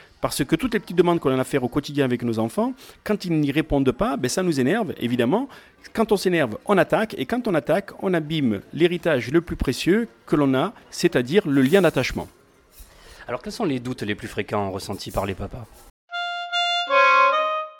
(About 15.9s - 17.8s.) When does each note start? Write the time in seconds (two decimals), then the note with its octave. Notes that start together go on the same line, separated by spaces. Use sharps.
16.12 F5
16.52 F5
16.90 C#4 C5 C#5
17.32 D#5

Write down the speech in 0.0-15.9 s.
parce que toutes les petites demandes qu'on a à faire au quotidien avec nos enfants, quand ils n'y répondent pas, ben ça nous énerve, évidemment. Quand on s'énerve, on attaque, et quand on attaque, on abîme l'héritage le plus précieux que l'on a, c'est-à-dire le lien d'attachement. Alors quels sont les doutes les plus fréquents ressentis par les papas?